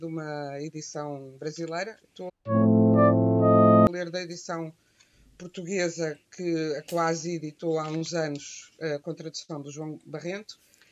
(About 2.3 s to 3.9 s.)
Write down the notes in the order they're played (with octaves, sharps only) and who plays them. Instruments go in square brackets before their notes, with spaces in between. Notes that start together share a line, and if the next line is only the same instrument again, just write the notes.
[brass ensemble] A2 F3 A3 C4 C#5
D5
D#5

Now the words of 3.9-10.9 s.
a ler da edição portuguesa que a quase editou há uns anos com a tradução do João Barrento,